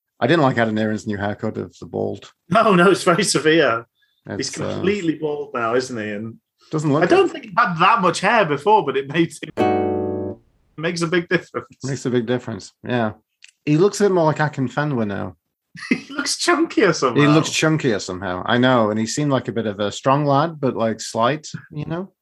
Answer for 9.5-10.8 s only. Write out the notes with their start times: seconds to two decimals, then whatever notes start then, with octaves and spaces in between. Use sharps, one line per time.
9.57 G2 A3 D#4 F#4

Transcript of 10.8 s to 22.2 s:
makes a big difference. makes a big difference. Yeah. He looks a bit more like Akinfenwa now. he looks chunkier somehow. He looks chunkier somehow. I know. And he seemed like a bit of a strong lad, but like slight, you know?